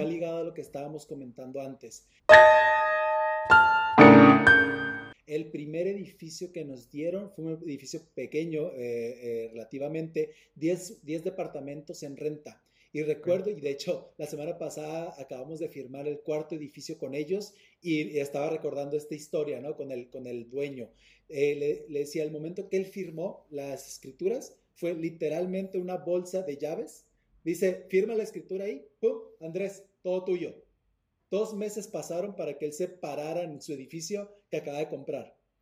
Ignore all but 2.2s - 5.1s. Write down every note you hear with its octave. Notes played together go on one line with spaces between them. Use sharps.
D#5 A5 G#6 A#6
A5 F6
A2 C#3 D4 A#4 C#7
G6